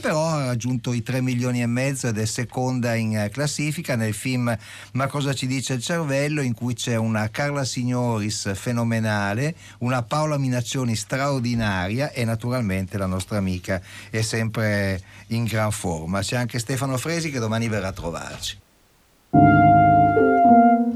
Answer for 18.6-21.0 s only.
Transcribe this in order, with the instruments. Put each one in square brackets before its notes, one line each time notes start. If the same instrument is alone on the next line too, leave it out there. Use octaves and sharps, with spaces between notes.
[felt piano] G#1 D2 [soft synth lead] F5
[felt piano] C4 G4 A4
A#3 B3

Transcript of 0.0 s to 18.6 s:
però ha raggiunto i 3 milioni e mezzo ed è seconda in eh, classifica nel film Ma cosa ci dice il cervello in cui c'è una Carla Signoris fenomenale, una Paola Minaccioni straordinaria e naturalmente la nostra amica è sempre in gran forma. C'è anche Stefano Fresi che domani verrà a trovarci.